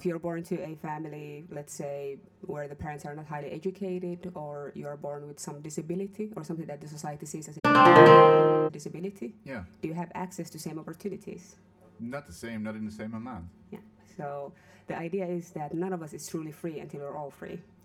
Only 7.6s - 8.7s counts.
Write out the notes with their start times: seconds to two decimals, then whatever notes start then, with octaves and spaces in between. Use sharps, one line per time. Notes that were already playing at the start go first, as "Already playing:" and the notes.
7.64 D4
7.75 C4
7.85 F3
7.96 D#3
8.06 C4